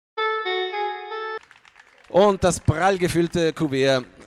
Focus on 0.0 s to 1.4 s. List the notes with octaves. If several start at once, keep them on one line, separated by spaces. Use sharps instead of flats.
A4
F#4
G#4
A4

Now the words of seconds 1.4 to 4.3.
Und das prall gefüllte Kuvert